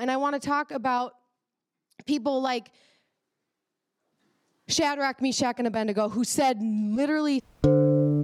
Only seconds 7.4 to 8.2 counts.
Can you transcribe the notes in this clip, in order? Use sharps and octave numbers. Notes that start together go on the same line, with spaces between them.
D3 C5